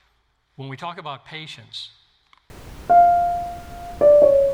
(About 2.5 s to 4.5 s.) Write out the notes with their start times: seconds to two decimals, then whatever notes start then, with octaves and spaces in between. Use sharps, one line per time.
2.90 F5
4.01 D5
4.22 C#5